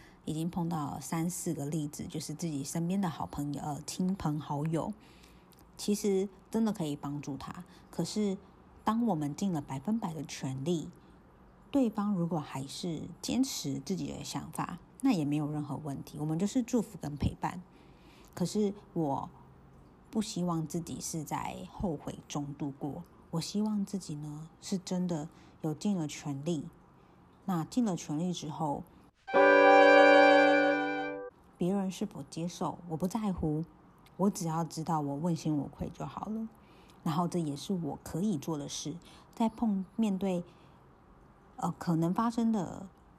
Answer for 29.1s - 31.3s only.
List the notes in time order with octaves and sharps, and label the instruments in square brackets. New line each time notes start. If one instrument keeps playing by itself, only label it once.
[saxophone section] D3 D4 [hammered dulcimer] G4 B4 [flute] C#5 [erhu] G5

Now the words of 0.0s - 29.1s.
已经碰到三四个例子，就是自己身边的好朋友、亲朋好友。其实真的可以帮助他，可是当我们尽了百分百的全力，对方如果还是坚持自己的想法，那也没有任何问题。我们就是祝福跟陪伴。可是我不希望自己是在后悔中度过，我希望自己呢是真的有尽了全力。那尽了全力之后，